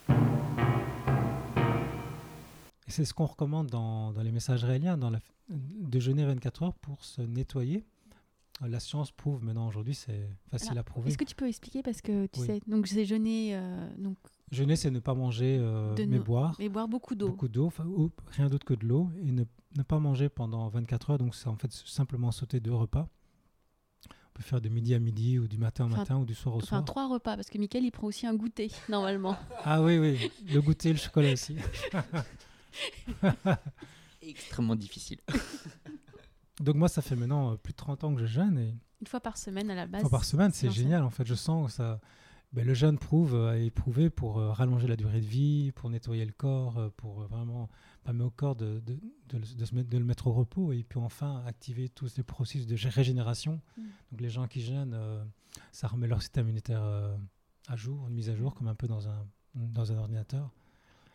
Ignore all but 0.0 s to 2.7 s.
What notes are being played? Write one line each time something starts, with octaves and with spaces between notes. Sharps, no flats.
C2 A#2 D3
C2 A#2
C2 A#2
C2 A#2 D#3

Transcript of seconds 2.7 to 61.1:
Et c'est ce qu'on recommande dans, dans, les messages réels, dans la, de jeûner 24 heures pour se nettoyer. La science prouve maintenant aujourd'hui, c'est facile à prouver. Est-ce que tu peux expliquer parce que tu sais, donc c'est jeûner, donc Jeûner, c'est ne pas manger, euh, mais boire. Mais boire beaucoup d'eau. Beaucoup d'eau, rien d'autre que de l'eau, et ne, ne, pas manger pendant 24 heures. Donc, c'est en fait simplement sauter deux repas. On peut faire de midi à midi, ou du matin au matin, ou du soir au soir. Enfin, trois repas, parce que Mickaël, il prend aussi un goûter, normalement. ah oui, oui, le goûter, le chocolat aussi. Extrêmement difficile. Donc, moi, ça fait maintenant euh, plus de 30 ans que je jeûne. Et... Une fois par semaine à la base. Une fois par semaine, c'est génial, en fait. Je sens que ça ben, le jeûne prouve, a euh, éprouvé pour euh, rallonger la durée de vie, pour nettoyer le corps, euh, pour vraiment permettre au corps de, de, de, se mettre, de le mettre au repos et puis enfin activer tous les processus de régénération. Mm. Donc les gens qui jeûnent, ça remet leur système immunitaire à jour, une mise à jour, comme un peu dans un, dans un ordinateur.